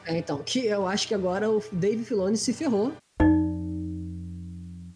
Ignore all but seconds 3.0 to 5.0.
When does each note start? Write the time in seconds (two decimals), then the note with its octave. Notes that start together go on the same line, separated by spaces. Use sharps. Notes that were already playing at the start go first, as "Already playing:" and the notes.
3.20 F2 D#4 D5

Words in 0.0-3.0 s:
É, então, que eu acho que agora o Dave Filoni se ferrou.